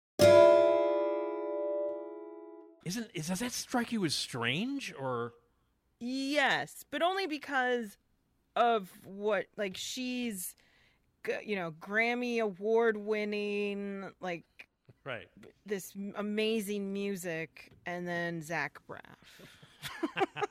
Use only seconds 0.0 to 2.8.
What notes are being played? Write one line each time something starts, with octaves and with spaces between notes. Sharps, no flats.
E4 F4 G#4 D5